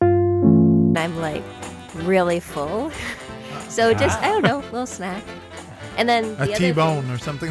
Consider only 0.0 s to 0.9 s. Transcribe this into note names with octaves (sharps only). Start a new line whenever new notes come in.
G2 F4
E3 A3 C#4